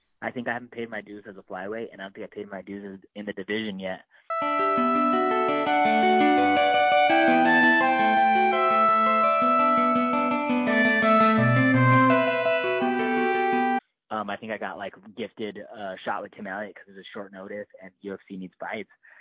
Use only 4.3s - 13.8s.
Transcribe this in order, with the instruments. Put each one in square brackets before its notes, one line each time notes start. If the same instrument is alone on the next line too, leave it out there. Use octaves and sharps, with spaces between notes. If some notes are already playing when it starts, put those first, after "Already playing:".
Already playing: [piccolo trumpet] E5
[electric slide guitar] D4
G4
B3
D4
F#4
A4
D4
[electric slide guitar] D4 [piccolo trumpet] F#5
[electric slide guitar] A3
F#4
D4
B4
D5
D5
D5
[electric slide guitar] E4 [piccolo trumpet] G5
[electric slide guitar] B3
[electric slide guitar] E4 [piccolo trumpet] A5
[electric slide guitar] E4
[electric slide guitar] C5 [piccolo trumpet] G5
[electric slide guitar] A3
A3
F#4
[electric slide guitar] C5 [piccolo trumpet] E5
[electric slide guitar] A3
A3
C5
D5
B3
D4
B3
B3
D4
D4
B3
[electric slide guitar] A3 [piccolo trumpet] D5
[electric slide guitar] A3
[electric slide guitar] A3 [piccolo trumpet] E5
[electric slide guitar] A3
[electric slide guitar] B2 [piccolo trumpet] D5
[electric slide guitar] C4
[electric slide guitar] B2 [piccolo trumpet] C5
[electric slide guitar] C4
[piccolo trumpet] B4 [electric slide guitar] E5
[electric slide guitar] E5
E5
F#4
[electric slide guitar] B3 [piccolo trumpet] G4
[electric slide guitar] A4
F#4
A4
B3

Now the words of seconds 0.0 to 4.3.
I think I haven't paid my dues as a flyweight, and I don't think I paid my dues in the division yet.